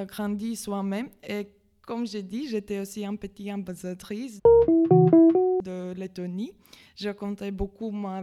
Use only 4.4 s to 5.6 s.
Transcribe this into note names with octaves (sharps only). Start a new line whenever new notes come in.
C#2 A#4
E4
C#3 E3 F#4
E4
F#4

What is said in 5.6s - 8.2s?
de Lettonie. Je comptais beaucoup ma